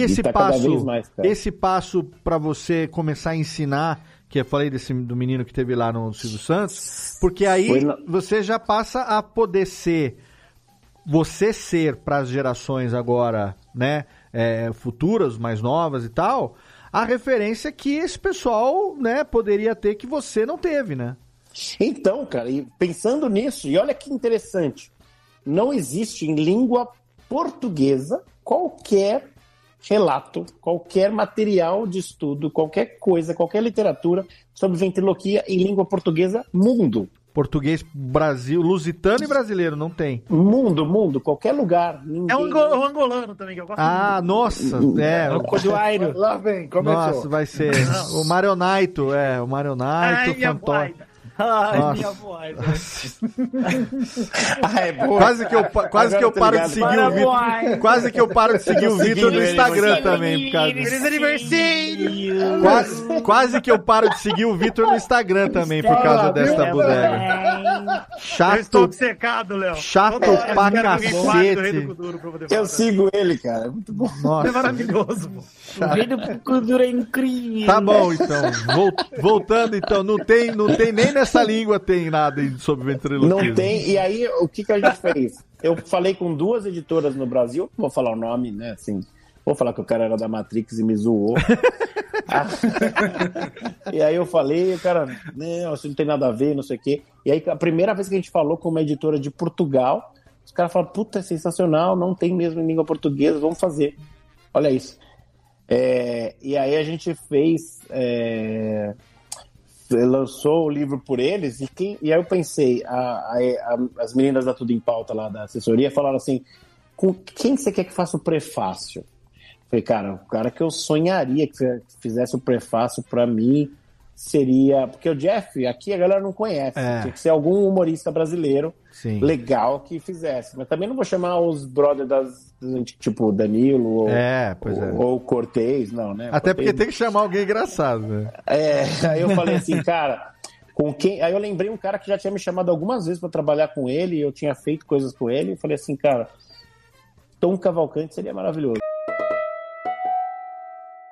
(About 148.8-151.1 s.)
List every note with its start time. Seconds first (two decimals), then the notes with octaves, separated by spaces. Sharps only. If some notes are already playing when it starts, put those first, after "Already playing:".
Already playing: D#5
149.08 E5
149.19 D#5
149.30 E5
149.85 F#5
150.05 G5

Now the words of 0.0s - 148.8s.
E esse tá cada passo, vez mais, cara. esse passo para você começar a ensinar, que eu falei desse do menino que teve lá no Silvio Santos, porque aí na- você já passa a poder ser você ser para as gerações agora, né, é, futuras, mais novas e tal, a referência que esse pessoal, né, poderia ter que você não teve, né? Então, cara, e pensando nisso, e olha que interessante, não existe em língua portuguesa qualquer relato, qualquer material de estudo, qualquer coisa, qualquer literatura sobre ventriloquia em língua portuguesa mundo. Português, Brasil, lusitano e brasileiro, não tem. Mundo, mundo, qualquer lugar. É um, um angolano também, que eu gosto Ah, muito. nossa, é. O Coduairo. Lá vem, começou. Nossa, vai ser. O Marionaito, é, o Ai, Marionaito, Fantoche. Ai, Nossa. minha voz. Ah, é boa. Quase que eu, quase Agora que eu tô paro de seguir o Para, Vitor. boy. Quase que eu paro de seguir o Vitor no ele, Instagram você. também, por causa disso. Feliz aniversário! Quase, quase que eu paro de seguir o Vitor no Instagram também, por causa desta bodega. Eu estou Chato, obcecado, Léo. chato Toda pra Rei cacete. Eu sigo ele, cara. é Muito bom. É Nossa. maravilhoso, pô. O vídeo do é incrível. Tá bom, então. Vol- voltando, então. Não tem, não tem nem nessa língua tem nada sobre ventriloquismo. Não tem. E aí, o que, que a gente fez? Eu falei com duas editoras no Brasil, vou falar o nome, né? Assim, vou falar que o cara era da Matrix e me zoou. E aí eu falei, o cara, não, isso não tem nada a ver, não sei o quê. E aí, a primeira vez que a gente falou com uma editora de Portugal, os caras falaram, puta, é sensacional, não tem mesmo em língua portuguesa, vamos fazer. Olha isso. É, e aí a gente fez. é, lançou o livro por eles, e, quem, e aí eu pensei, a- a- a- as meninas da Tudo em Pauta lá da assessoria falaram assim: com quem você quer que faça o prefácio? Falei, cara, o cara que eu sonharia que fizesse o prefácio pra mim seria. Porque o Jeff, aqui a galera não conhece. É. Tinha que ser algum humorista brasileiro Sim. legal que fizesse. Mas também não vou chamar os brothers das. Tipo Danilo ou, É, pois é. ou, ou Cortez, não, né? Até porque Cortez- tem que chamar alguém engraçado, né? é, aí eu falei assim, cara, com quem. Aí eu lembrei um cara que já tinha me chamado algumas vezes pra trabalhar com ele, eu tinha feito coisas com ele, e falei assim, cara, Tom Cavalcante seria maravilhoso.